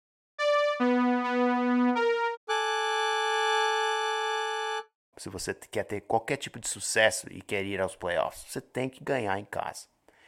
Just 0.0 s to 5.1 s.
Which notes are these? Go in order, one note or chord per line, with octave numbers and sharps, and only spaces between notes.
D5
B3
B3
A#4
A4 G#5 D6 F#6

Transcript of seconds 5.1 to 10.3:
Se você quer ter qualquer tipo de sucesso e quer ir aos playoffs, você tem que ganhar em casa.